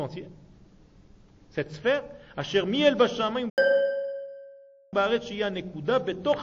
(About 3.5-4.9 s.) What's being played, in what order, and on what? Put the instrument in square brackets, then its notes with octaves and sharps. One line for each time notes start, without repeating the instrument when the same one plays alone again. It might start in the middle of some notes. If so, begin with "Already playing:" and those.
[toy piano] C#5